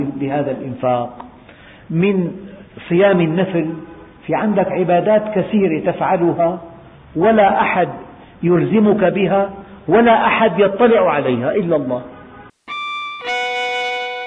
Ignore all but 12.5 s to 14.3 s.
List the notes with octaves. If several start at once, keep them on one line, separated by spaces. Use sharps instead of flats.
D6
B4 F#5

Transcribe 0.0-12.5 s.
بهذا الإنفاق من صيام النفل. في عندك عبادات كثيرة تفعلها ولا أحد يلزمك بها. ولا أحد يطلع عليها إلا الله.